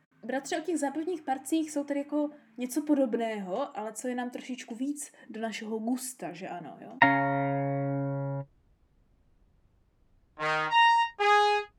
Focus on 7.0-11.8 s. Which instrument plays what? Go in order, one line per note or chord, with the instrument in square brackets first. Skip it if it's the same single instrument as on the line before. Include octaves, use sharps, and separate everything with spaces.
[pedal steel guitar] C#3 C#4 F5 A#5
[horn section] D#3
A#5
G#4